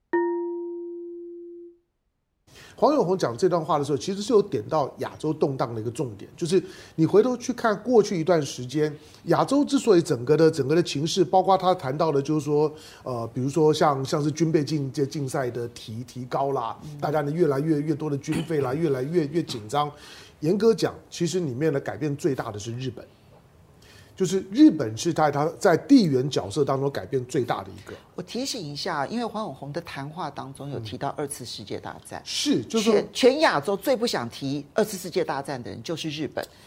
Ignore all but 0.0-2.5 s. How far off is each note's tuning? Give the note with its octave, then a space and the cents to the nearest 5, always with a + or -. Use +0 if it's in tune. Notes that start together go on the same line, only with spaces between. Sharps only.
F4 -20